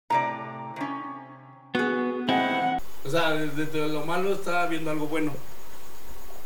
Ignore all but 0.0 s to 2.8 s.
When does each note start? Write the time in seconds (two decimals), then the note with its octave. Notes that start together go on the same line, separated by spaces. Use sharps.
0.10 A2 C3 D5 A#5
0.76 C3 C#4
1.75 B3 F#4 G#4
2.29 G#3 C4 E4 F#5